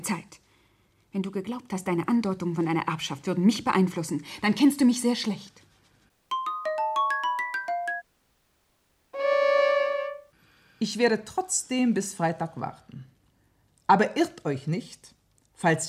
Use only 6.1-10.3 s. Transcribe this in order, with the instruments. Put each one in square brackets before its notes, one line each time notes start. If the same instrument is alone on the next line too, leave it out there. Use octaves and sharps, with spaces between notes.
[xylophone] C6
D#6
D#5
A5
C#6
G#6
B5
B6
G6
F5
G#6
[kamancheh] C#5 D5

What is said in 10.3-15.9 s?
Ich werde trotzdem bis Freitag warten. Aber irrt euch nicht, falls